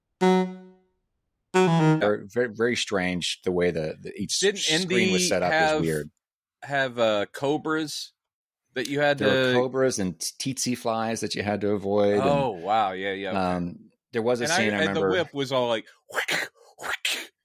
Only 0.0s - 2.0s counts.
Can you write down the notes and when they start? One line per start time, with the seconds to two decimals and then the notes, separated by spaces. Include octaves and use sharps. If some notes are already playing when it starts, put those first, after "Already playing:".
0.21 F#3
1.55 F#3
1.68 E3
1.80 D#3